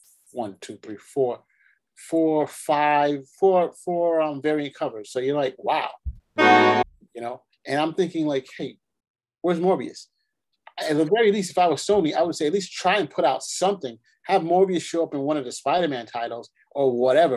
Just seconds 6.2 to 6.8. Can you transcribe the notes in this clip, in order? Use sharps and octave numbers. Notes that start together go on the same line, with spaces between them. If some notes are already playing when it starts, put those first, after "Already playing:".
A2 G#3 B3 D#4 F#4